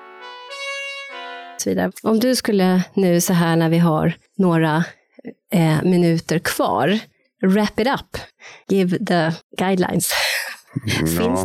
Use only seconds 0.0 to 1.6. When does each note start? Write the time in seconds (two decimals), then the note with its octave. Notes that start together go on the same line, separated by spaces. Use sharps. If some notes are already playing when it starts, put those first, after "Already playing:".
Already playing: A3 C#4 F#4
0.19 B4
0.50 C#5
1.10 C4 F4 B4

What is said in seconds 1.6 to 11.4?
så vidare. Om du skulle nu så här när vi har några eh, minuter kvar, wrap it up, give the guidelines. Finns